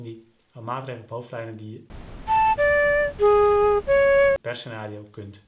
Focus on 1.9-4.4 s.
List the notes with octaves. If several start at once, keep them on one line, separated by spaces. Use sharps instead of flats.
A5
D5
G#4
C#5